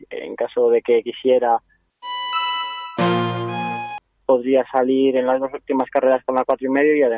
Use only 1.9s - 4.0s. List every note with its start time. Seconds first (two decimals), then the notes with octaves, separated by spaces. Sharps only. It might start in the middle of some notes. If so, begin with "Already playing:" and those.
2.04 B5
2.33 E6
2.99 A#2 F3 F4
3.49 G#5